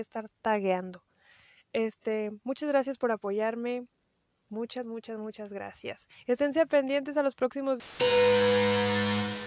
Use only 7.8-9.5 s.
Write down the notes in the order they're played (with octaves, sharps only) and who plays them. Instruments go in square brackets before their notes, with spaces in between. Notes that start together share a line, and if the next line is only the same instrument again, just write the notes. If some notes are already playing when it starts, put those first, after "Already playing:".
[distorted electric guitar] G#2 A#5 [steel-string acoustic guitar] B4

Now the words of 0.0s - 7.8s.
a estar tagueando. Este, muchas gracias por apoyarme. Muchas, muchas, muchas gracias. Esténse pendientes a los próximos